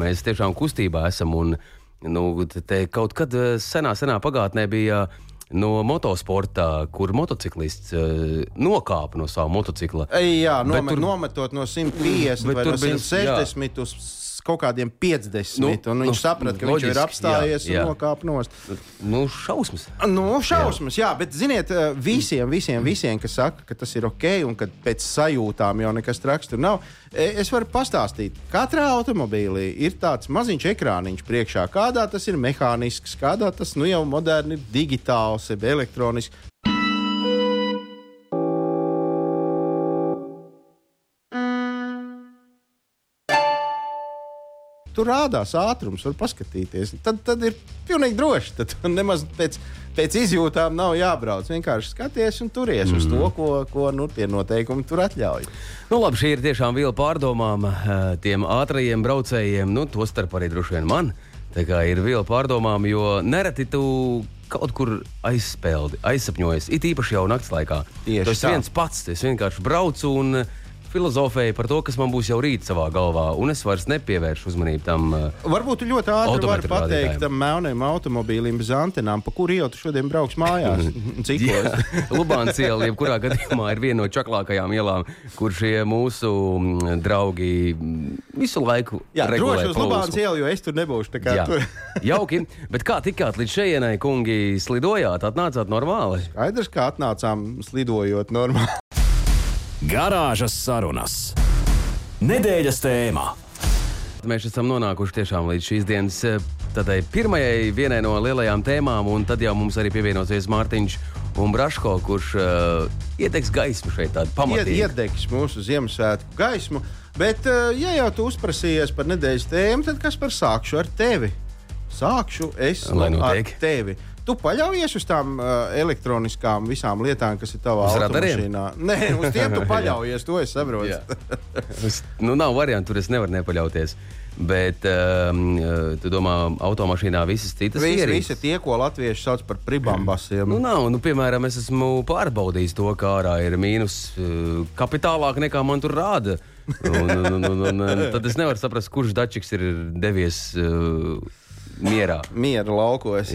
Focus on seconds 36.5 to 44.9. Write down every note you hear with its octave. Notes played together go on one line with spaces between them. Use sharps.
G#3 A#3 D4 B5 E6
B4
E3 C#4 G4
B3
D5 F5 G5 A5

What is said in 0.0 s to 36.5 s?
Mēs tiešām kustībā esam. Un, nu, kaut kad eh, senā, senā pagātnē bija. No motosporta, kur motociklists uh, nokāpa no sava motocikla. Ej, jā, Bet nome, tur- nometot no 150 Bet vai no bija- 160 uz kaut kādiem 50. Nu, un viņš nu, saprata, ka viņš ir loģiski, apstājies jā, jā. un nokāpa nost. Nu, šausmas. Nu, šausmas, jā. jā, bet ziniet, eh, visiem, visiem, visiem, kas saka, ka tas ir ok un ka pēc sajūtām jau nekas traks tur nav, e, es varu pastāstīt. Katrā automobīlī ir tāds maziņš ekrāniņš priekšā, kādā tas ir mehānisks, kādā tas nu, jau moderni ir digitāls, jeb elektronisks.